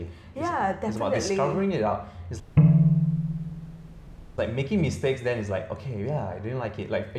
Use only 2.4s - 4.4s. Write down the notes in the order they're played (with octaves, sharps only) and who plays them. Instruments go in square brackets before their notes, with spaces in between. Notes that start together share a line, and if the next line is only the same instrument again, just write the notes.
[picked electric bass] D3 E3